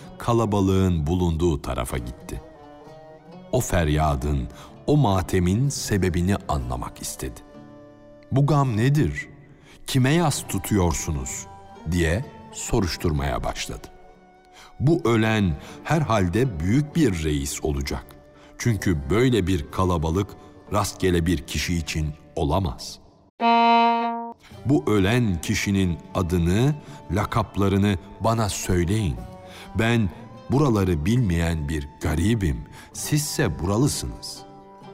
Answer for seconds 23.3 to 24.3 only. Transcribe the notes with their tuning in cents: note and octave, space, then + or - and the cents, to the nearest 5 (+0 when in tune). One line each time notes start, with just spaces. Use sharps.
A#3 +0